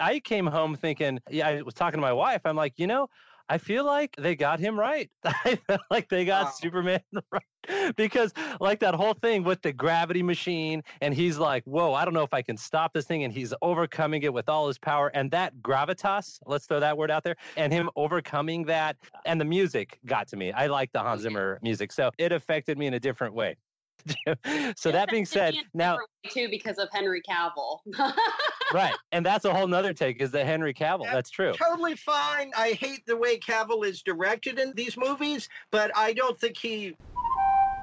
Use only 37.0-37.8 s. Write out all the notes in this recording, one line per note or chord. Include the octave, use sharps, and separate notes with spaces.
B5
A#5
C6
G5